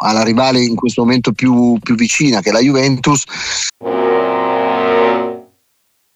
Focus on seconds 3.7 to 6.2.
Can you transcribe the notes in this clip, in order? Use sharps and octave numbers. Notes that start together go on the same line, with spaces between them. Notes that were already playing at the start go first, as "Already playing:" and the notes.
F#2 A#2 C4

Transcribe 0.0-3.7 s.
alla rivale in questo momento più, più vicina, che è la Juventus,